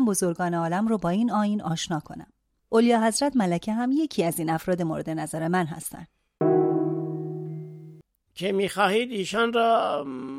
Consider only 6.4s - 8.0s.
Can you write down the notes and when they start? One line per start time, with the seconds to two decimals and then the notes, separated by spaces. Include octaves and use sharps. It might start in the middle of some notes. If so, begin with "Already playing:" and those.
6.41 D#3 E4 F#4